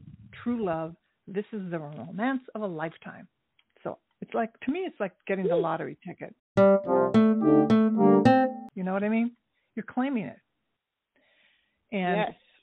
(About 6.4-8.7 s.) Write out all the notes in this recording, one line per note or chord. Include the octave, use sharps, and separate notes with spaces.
G3
C2 C3 F3
A3
D2 D3 A3 D#4 G4
A3
D3 G3 A#3
C4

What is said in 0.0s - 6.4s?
true love. This is the romance of a lifetime. It's like to me, it's like getting the lottery ticket.